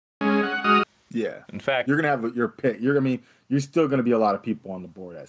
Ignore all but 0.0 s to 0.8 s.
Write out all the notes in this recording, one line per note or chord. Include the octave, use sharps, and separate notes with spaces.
G#3 C#4
F#5
G#3 F#4 D#5 D#6 F6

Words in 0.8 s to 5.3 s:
Yeah. In fact, You're gonna have your pick. You're gonna mean you're still gonna be a lot of people on the board at